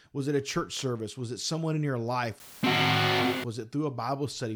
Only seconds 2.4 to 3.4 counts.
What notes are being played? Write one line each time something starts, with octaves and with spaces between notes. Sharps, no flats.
C4 F#4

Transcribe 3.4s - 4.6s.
Was it through a Bible study?